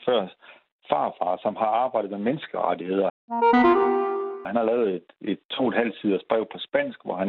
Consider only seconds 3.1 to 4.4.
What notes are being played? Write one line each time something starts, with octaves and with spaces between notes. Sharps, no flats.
A#3
A#4
B3
F4
G4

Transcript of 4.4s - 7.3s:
Han har lavet et, et to og et halvt siders brev på spansk, hvor han